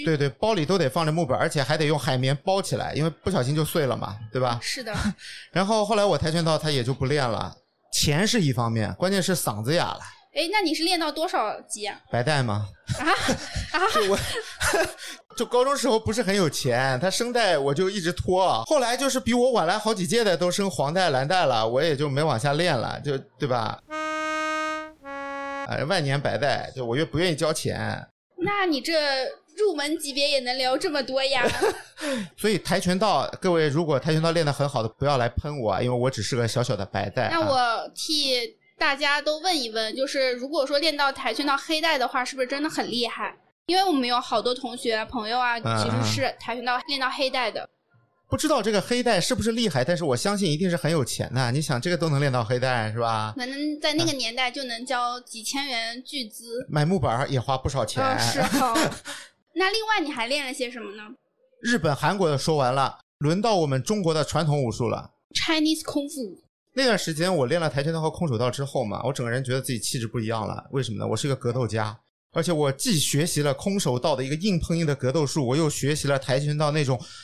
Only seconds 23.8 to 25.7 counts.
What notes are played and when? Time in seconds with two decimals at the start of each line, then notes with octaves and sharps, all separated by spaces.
23.91 D#4
25.02 C#4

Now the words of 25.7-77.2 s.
哎，万年白带，就我又不愿意交钱，那你这入门级别也能聊这么多呀？所以跆拳道，各位如果跆拳道练得很好的，不要来喷我，啊，因为我只是个小小的白带、啊。那我替大家都问一问，就是如果说练到跆拳道黑带的话，是不是真的很厉害？因为我们有好多同学朋友啊，嗯其实是跆拳道练到黑带的。不知道这个黑带是不是厉害，但是我相信一定是很有钱的。你想，这个都能练到黑带是吧？可能在那个年代就能交几千元巨资。买木板儿也花不少钱。嗯，是哈。那另外你还练了些什么呢日本、韩国的说完了，轮到我们中国的传统武术了。？Chinese 功夫。那段时间我练了跆拳道和空手道之后嘛，我整个人觉得自己气质不一样了。为什么呢？我是一个格斗家，而且我既学习了空手道的一个硬碰硬的格斗术，我又学习了跆拳道那种